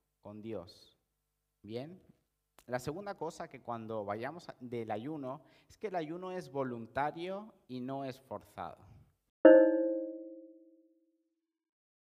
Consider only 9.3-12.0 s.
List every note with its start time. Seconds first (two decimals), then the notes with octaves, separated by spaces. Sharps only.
9.45 D#4 E4 C5 C#5 D#5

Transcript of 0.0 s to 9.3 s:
con Dios, ¿bien? La segunda cosa que cuando vayamos del ayuno es que el ayuno es voluntario y no es forzado.